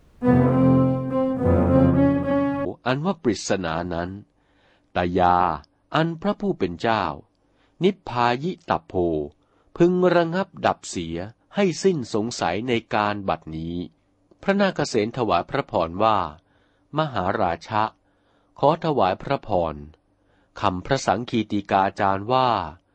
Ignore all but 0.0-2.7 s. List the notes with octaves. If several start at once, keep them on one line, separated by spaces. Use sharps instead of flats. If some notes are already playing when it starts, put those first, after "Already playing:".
F1 F2 C3 B3
C4
C4
F#1 F2 C#3 B3
C4
C#4
C#4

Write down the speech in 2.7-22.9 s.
อันว่าปริศนานั้นตยาอันพระผู้เป็นเจ้านิพพายิตัโพพึงระงับดับเสียให้สิ้นสงสัยในการบัดนี้พระนาคเษนถวายพระพรว่ามหาราชะขอถวายพระพรคำพระสังคีติกาจารย์ว่า